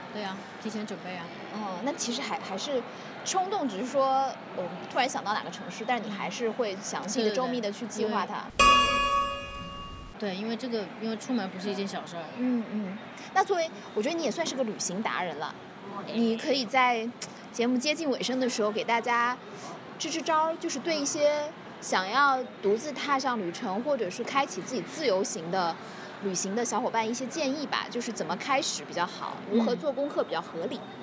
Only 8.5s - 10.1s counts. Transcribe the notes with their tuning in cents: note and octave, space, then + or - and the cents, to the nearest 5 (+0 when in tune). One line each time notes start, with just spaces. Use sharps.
C#5 +25 D#6 +0